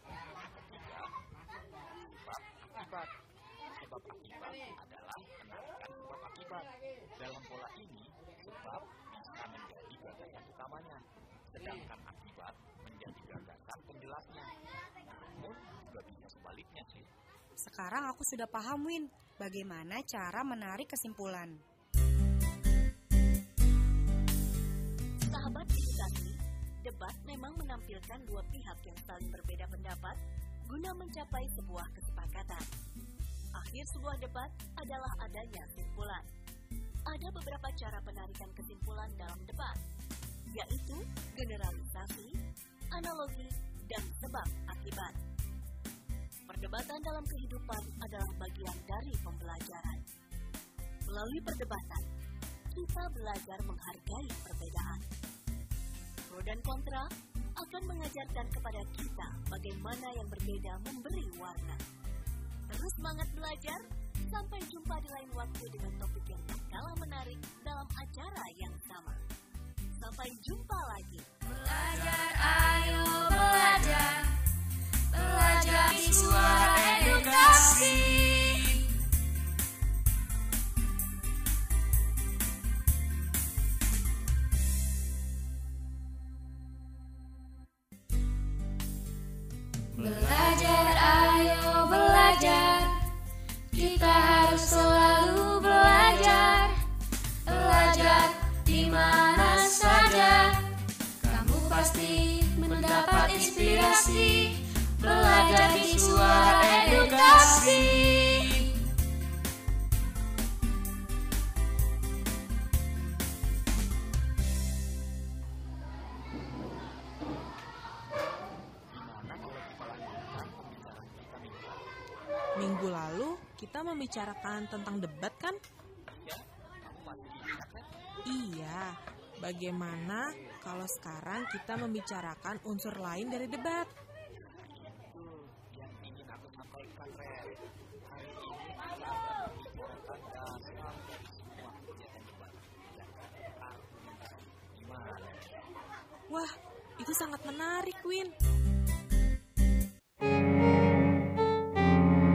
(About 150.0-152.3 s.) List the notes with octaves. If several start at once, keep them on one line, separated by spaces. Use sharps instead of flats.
F#2 C#3 E3 G3 G#4
A#4
A4
F2 C#3 F3 G4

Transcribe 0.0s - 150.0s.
Ketiga, sebab akibat. Sebab akibat adalah penarikan sebab akibat. Dalam pola ini, sebab bisa menjadi gagasan utamanya, sedangkan akibat menjadi gagasan penjelasnya. Namun juga bisa sebaliknya sih. Sekarang aku sudah paham, Win, bagaimana cara menarik kesimpulan. Sahabat edukasi, debat memang menampilkan dua pihak yang saling berbeda pendapat guna mencapai sebuah kesepakatan. Akhir sebuah debat adalah adanya kesimpulan. Ada beberapa cara penarikan kesimpulan dalam debat, yaitu generalisasi, analogi, dan sebab akibat. Perdebatan dalam kehidupan adalah bagian dari pembelajaran. Melalui perdebatan, kita belajar menghargai perbedaan. Pro dan kontra akan mengajarkan kepada kita bagaimana yang berbeda memberi warna. Terus semangat belajar, sampai jumpa di lain waktu dengan topik yang tak kalah menarik dalam acara yang sama. Sampai jumpa lagi. Belajar, ayo belajar. Belajar di suara edukasi. Kita harus selalu belajar. Belajar di mana saja. Kamu pasti mendapat inspirasi. Belajar di suara edukasi. Kita membicarakan tentang debat kan? Ya, kamu masih ingat kan? Iya. Bagaimana kalau sekarang kita membicarakan unsur lain dari debat? Itu yang ingin aku sampaikan, Ren. Hari ini kita akan membicarakan dasar dari semua kegiatan debat. Yakni argumentasi. Gimana? Wah, itu sangat menarik, Win.